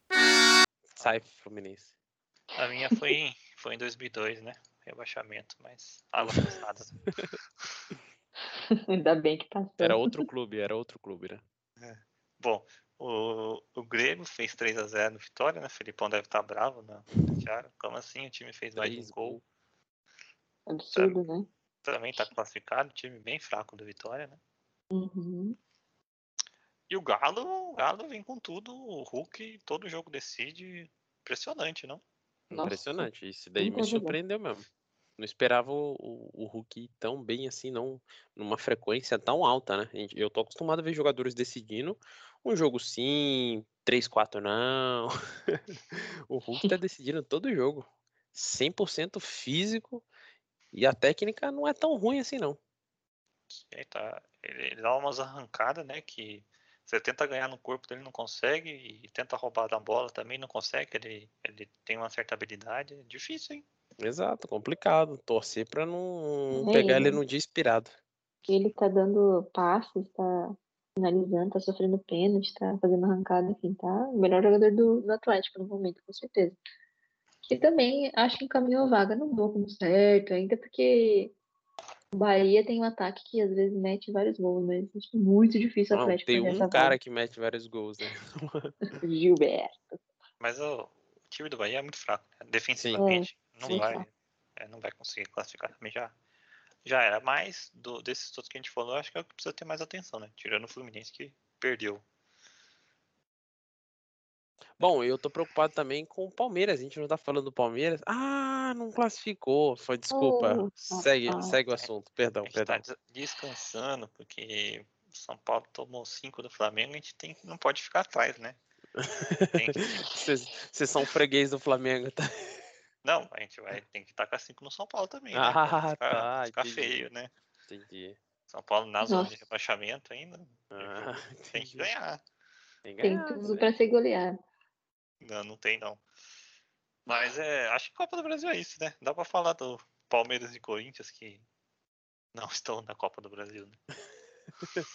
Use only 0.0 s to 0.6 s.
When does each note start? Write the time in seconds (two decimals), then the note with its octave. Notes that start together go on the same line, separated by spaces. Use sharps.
0.14 A#3 D4 F#4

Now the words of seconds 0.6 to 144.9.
Sai, Fluminense. A minha foi em, foi em 2002, né? Rebaixamento, mas água passada. Ainda bem que passou. Era outro clube, era outro clube, né? Bom, o, o Grêmio fez 3 a 0 no Vitória, né? Felipão deve estar bravo, né? Thiago, Como assim? O time fez mais um gol. Absurdo, né? Também tá classificado, time bem fraco do Vitória, né? Uhum. E o Galo, o Galo vem com tudo, o Hulk todo jogo decide. Impressionante, não? Nossa. Impressionante. Isso daí me surpreendeu mesmo. Não esperava o, o, o Hulk ir tão bem assim, não, numa frequência tão alta, né? Eu tô acostumado a ver jogadores decidindo um jogo sim, 3-4 não. o Hulk tá decidindo todo jogo. 100% físico E a técnica não é tão ruim assim, não. Ele, tá, ele, ele dá umas arrancadas, né? Que você tenta ganhar no corpo dele, não consegue. E tenta roubar da bola também, não consegue. Ele, ele tem uma certa habilidade. É difícil, hein? Exato, complicado. Torcer pra não pegar ele no dia inspirado. Ele tá dando passes, tá finalizando, tá sofrendo pênalti, tá fazendo arrancada, enfim, tá o melhor jogador do, do Atlético no momento, com certeza. Que também acho que encaminhou a vaga, não vou como certo ainda, porque o Bahia tem um ataque que às vezes mete vários gols, mas acho muito difícil o Não, Atlético tem fazer um essa cara vaga. que mete vários gols, né? Gilberto. Mas o time do Bahia é muito fraco. Né? Defensivamente, não, Sim. vai, é, não vai conseguir classificar também já. Já era. Mas do, desses todos que a gente falou, acho que é o que precisa ter mais atenção, né? Tirando o Fluminense que perdeu. Bom, eu tô preocupado também com o Palmeiras. A gente não tá falando do Palmeiras. Ah, não classificou. Foi desculpa. Oh, segue, rapaz. segue o assunto. Perdão, A gente tá perdão. des- descansando, porque o São Paulo tomou 5 do Flamengo, a gente tem, não pode ficar atrás, né? Vocês são freguês do Flamengo, tá? não, a gente vai, tem que estar com a 5 no São Paulo também, né? Ah, ficar, tá, ficar entendi. feio, né? Entendi. São Paulo na zona de rebaixamento ainda. Ah, Tem que ganhar. Tem que Tem ganhar, tudo né? pra ser goleado. Não, não tem não. Mas é, acho que Copa do Brasil é isso, né? Dá pra falar do Palmeiras e Corinthians que não estão na Copa do Brasil, né?